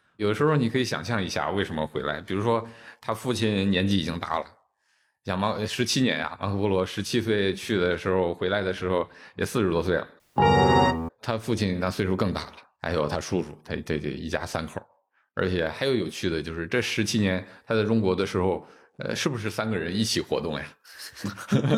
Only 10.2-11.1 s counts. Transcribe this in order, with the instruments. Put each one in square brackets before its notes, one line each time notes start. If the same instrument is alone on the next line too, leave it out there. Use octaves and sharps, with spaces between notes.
[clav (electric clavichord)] G1 A#4 [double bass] E2 [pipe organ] C3 F#3 A#5 [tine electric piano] G#5